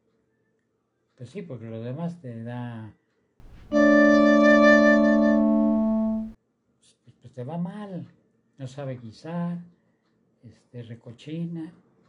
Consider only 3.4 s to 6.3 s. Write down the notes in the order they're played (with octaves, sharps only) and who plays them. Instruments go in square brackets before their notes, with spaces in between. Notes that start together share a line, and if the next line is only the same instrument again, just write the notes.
[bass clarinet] A3 [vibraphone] D4 C#5 [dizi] D5